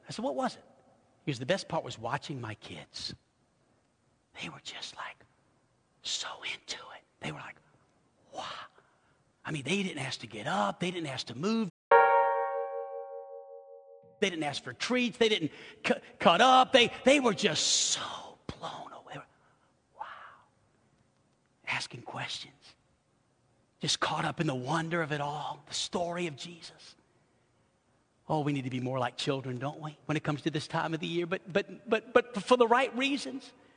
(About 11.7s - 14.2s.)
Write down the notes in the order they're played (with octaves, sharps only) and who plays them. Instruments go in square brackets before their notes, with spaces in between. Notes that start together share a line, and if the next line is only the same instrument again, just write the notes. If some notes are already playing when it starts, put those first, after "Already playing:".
[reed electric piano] A#4 C#5 G5